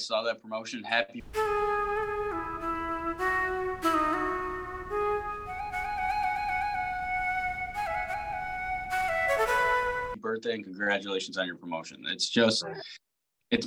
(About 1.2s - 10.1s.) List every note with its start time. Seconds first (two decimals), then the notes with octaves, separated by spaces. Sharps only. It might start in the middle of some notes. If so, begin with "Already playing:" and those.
1.35 A4
1.46 G#4
1.97 A4
2.03 G#4
2.32 E4
2.60 E4
3.18 F#4
3.83 E4
3.94 D#4
4.13 F#4
4.90 G#4
5.47 F#5
5.60 G#5
5.72 F#5
5.85 G#5
5.98 F#5
6.11 G#5
6.24 F#5
6.36 G#5
6.49 F#5
6.62 G#5
6.75 F#5
7.75 G#5
7.87 E5
7.95 F#5
8.08 F#5
8.14 G#5
8.33 F#5
8.90 F#5
9.09 E5
9.28 C#5
9.38 A4
9.47 B4